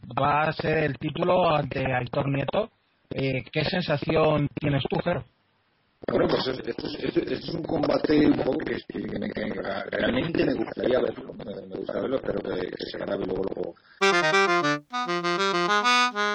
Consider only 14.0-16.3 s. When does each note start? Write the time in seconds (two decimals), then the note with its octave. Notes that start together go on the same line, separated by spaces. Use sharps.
14.02 G3 G4
14.12 F3 F4
14.22 D#3 D#4
14.32 G3 G4
14.47 F3 F4
14.62 D3 D4
14.93 B3
15.07 F3
15.23 F3
15.38 G3
15.53 F3
15.68 G#3
15.83 B3
16.14 G#3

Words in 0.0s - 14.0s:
va a ser el título ante Aitor Nieto. Eh, ¿Qué sensación tienes tú, Jero? Bueno, pues esto es, esto es un combate un poco que, me- realmente me gustaría verlo, me, gustaría verlo, espero que, que se grabe y luego luego